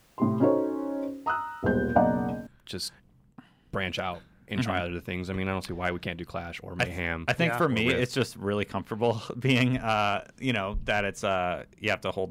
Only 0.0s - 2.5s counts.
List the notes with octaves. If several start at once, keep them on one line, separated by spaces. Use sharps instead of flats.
A2 C3 C6
C#4 D#4 F#4 A4 C5 C#5
A#5 D#6 E6 F#6
D#1 B1 G3 G#3 C5 G6
F#1 B1 D5 D#5 F#5 A#5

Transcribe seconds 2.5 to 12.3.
just branch out and try other things. I mean, I don't see why we can't do Clash or Mayhem. I think Yeah. for me, Rift. it's just really comfortable being, uh, you know, that it's uh, you have to hold